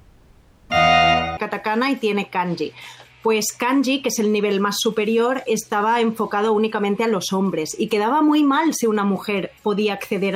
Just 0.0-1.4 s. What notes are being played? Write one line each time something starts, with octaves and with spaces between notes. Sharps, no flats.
E2 D#5 F5 F#5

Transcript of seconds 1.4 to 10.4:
katakana y tiene kanji. Pues kanji, que es el nivel más superior, estaba enfocado únicamente a los hombres y quedaba muy mal si una mujer podía acceder